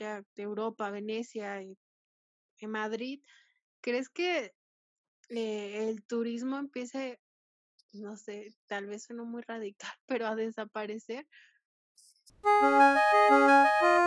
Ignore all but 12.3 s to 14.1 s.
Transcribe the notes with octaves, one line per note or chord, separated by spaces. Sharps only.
G#4
C#4
G#5
D#5
G#4
C#4
G#5
D#5
F4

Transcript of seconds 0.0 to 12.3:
ya de Europa, Venecia, y, Madrid, ¿crees que eh, el turismo empiece, no sé, tal vez suena muy radical, pero a desaparecer?